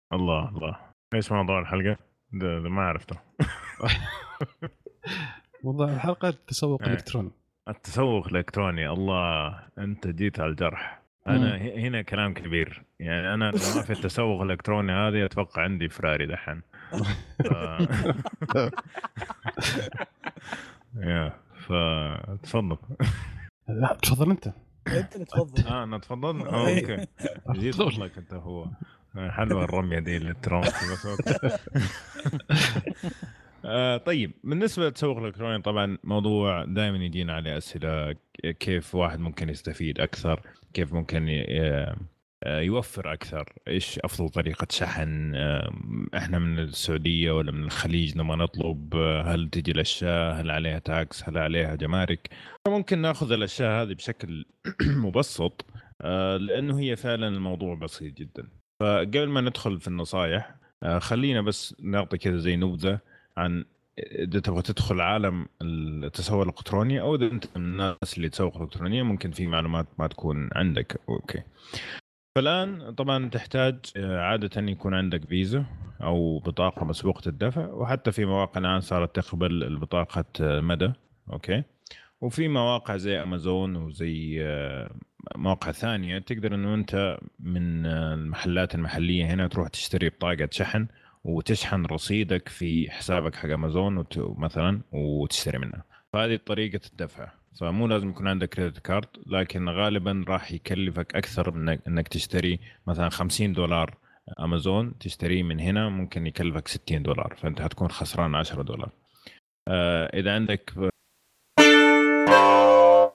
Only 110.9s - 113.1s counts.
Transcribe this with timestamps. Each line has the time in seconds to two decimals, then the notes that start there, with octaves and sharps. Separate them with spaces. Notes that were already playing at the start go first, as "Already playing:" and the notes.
111.58 D4 A4
112.27 G2 C5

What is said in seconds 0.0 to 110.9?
الله الله. إيش موضوع الحلقة؟ ده, ده ما عرفته. موضوع الحلقة التسوق إيه. الإلكتروني. التسوق الإلكتروني. الله أنت جيت على الجرح. أنا هنا كلام كبير. يعني أنا لو ما في التسوق الإلكتروني هذه أتوقع عندي فراري دحين. ف... يا فتفضل لا تفضل أنت. أنت اللي تفضل. آه أنا اتفضل آه، أوكي. جيت فضلك أنت هو. حلوة الرمية دي الالكتروني بس. آه طيب بالنسبة للتسوق الالكتروني طبعا موضوع دائما يجينا عليه أسئلة كيف واحد ممكن يستفيد أكثر كيف ممكن آه، يوفر أكثر إيش أفضل طريقة شحن إحنا من السعودية ولا من الخليج نبغى نطلب آه، هل تجي الأشياء هل عليها تاكس هل عليها جمارك. ممكن نأخذ الأشياء هذه بشكل مبسط لأنه هي فعلا الموضوع بسيط جدا. فقبل ما ندخل في النصائح خلينا بس نعطي كذا زي نبذة. عن إذا تبغى تدخل عالم التسوق الإلكتروني أو إذا أنت من الناس اللي تسوق الكترونيا ممكن في معلومات ما تكون عندك. okay. فالآن طبعا تحتاج آه، عادة يكون عندك فيزا أو بطاقة مسبوقه الدفع وحتى في مواقع الآن صارت تقبل البطاقة آه، مدى. okay. وفي مواقع زي أمازون وزي آه، مواقع ثانية تقدر إنه أنت من المحلات المحلية هنا تروح تشتري بطاقة شحن وتشحن رصيدك في حسابك حق امازون وت... مثلا وتشتري منها فهذه طريقة الدفع. فمو لازم يكون عندك credit card لكن غالبا راح يكلفك أكثر من انك تشتري مثلا 50 دولار امازون تشتريه من هنا ممكن يكلفك 60 دولار فأنت حتكون خسران 10 دولار. آه، إذا عندك